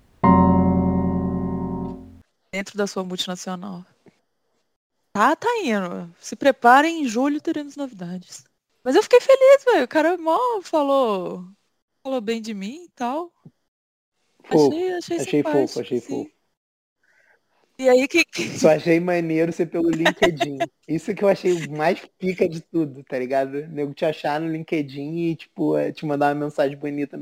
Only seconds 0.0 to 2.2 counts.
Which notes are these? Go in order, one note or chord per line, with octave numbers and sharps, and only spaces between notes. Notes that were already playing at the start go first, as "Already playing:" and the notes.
F1 F#3 A#5 C6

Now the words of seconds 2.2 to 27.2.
dentro da sua multinacional. Tá, tá indo. Se preparem, em julho teremos novidades. Mas eu fiquei feliz, velho. O cara mó falou, falou bem de mim e tal. Fofo. Achei, achei, Achei fofo, achei sim. fofo. E aí que, que- Só achei maneiro ser pelo LinkedIn. Isso que eu achei o mais pica de tudo, tá ligado? O nego te achar no LinkedIn e, tipo, é, te mandar uma mensagem bonita no